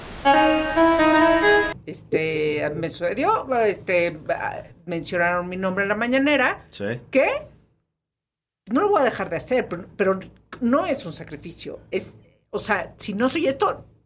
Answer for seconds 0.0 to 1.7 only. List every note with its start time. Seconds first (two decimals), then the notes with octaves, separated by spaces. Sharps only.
0.25 C#4
0.33 D#4
0.77 E4
0.99 D#4
1.13 D#4
1.21 E4
1.43 G#4